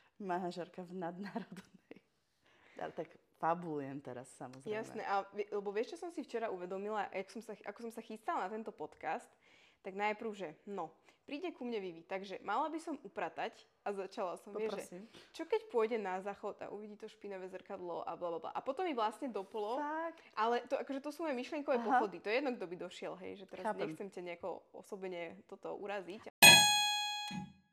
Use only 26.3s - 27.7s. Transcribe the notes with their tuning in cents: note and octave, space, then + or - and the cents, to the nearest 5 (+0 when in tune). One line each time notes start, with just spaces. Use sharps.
G#5 +5